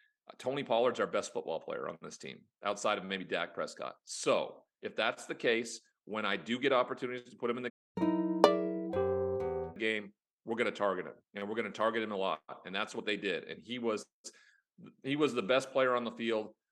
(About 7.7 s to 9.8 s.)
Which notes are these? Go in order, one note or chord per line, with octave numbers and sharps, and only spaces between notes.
F#3 D#4 E4 A#4
G#4 A#4 D5 E5
F#2 G4 C5
E2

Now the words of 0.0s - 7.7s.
Tony Pollard's our best football player on this team, outside of maybe Dak Prescott. So if that's the case, when I do get opportunities to put him in the